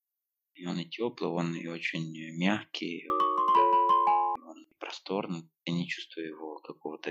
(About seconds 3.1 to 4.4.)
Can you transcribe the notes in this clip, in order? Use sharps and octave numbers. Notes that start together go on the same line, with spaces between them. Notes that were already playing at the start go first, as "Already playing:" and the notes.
Already playing: D#4 F#4 A#4 C#5 D6 D#6
C#6
C6
C6
F4 A4 C#5 B5
B5
C6
G#5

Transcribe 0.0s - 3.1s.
И он и теплый, он и очень мягкий,